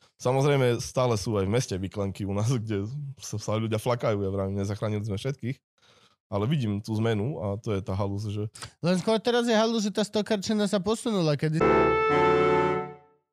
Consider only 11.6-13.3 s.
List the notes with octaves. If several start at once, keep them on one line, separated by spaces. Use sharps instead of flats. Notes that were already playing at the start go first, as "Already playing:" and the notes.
Already playing: D2 C3 E3 A4
F2 D3 F#3